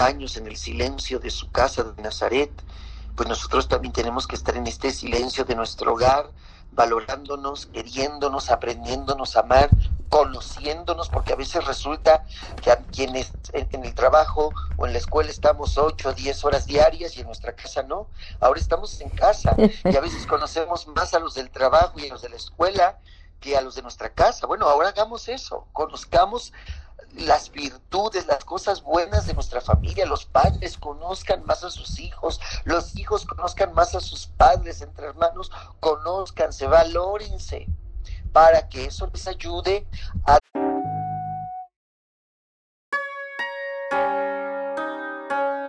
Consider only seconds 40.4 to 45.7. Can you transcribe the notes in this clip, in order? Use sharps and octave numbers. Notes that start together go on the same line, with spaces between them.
C#4 D#4 G4 F#5
G#1
C#5
A#5
G3 C#4
D#4
C#4